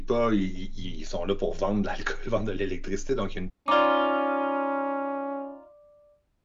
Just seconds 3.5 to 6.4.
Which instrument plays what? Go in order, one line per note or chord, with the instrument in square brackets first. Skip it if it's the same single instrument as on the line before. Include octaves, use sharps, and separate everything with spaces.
[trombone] C#4 [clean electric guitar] D#4 F4 [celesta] D5 D6